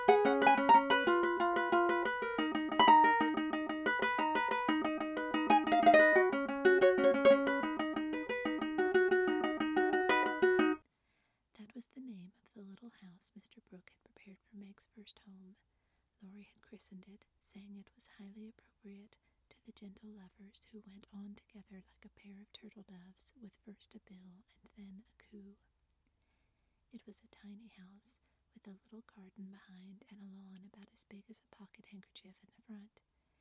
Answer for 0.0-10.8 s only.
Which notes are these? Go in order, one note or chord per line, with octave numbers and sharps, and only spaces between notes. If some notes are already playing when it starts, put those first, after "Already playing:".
Already playing: B4
G#4 F#5
C#4 F#5
B4 G#5
C#4
A#5
C#4
B4 B5
F4
B4
F4
B4
F4
B4
B4
A#4
D#4
D#4
D#4
B5
D#4 A#5
A#4
D#4
D#4
D#4
D#4
B4
B4
D#4 A#5
B4
B4
D#4
D#4
D#4
B4
D#4
D#4 G#5
D#4
F5
D#4 F5
D#5
B4
F#4
C#4
C#4
F#4
F#4 C#5
C#4
C#5
C#4
C#5
C#4
B4
D#4
D#4
D#4
B4
B4
D#4
D#4
F#4
F#4
F#4
D#4
D#4
D#4
F#4
F#4
D#4 B4
B4
F#4
D#4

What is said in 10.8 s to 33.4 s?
that was the name of the little house Mr. Brooke had prepared for Meg's first home. Laurie had christened it, saying it was highly appropriate to the gentle lovers who went on together like a pair of turtle doves, with first a bill and then a coo. It was a tiny house, with a little garden behind and a lawn about as big as a pocket handkerchief in the front.